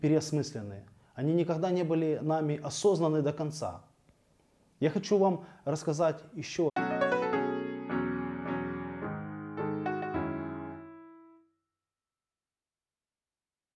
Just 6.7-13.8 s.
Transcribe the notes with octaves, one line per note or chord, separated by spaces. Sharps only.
B2 F#3 A3 C#4 F#4
D#5
C#5
B4
A4
B2 F#3 A3 C#4 G#4
E2 B2 F#3 C#4
E2 B2 F#3 C#4
G#2 D#3 G#3
G#2 D#3 G#3 A4
F#4
F#4
F#2 D#3 G#3 C#4 E4